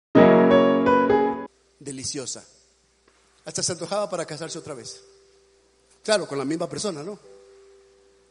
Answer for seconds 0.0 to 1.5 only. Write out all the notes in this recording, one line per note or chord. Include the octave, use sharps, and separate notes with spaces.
C#3 F#3 A#3 C#4 E4 D#5
C#5
B4
G#4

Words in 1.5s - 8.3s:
deliciosa. Hasta se antojaba para casarse otra vez. Claro, con la misma persona, ¿no?